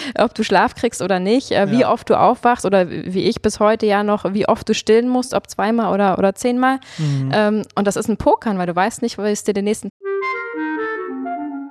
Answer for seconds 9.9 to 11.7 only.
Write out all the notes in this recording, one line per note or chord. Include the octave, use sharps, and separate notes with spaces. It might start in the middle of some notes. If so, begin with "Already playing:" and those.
G4
C6
A#4
D#4
A4
F#4
C4
F5
D4
C#4